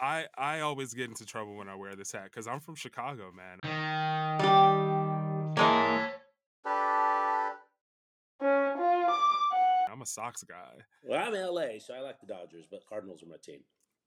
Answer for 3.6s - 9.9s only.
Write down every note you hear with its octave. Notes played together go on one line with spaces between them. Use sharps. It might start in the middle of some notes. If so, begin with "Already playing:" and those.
D#3
G3 G4
E3 G#3 A#3 C#5 A5
D4 G4 A4 B4
C#4
F4
D6
F#5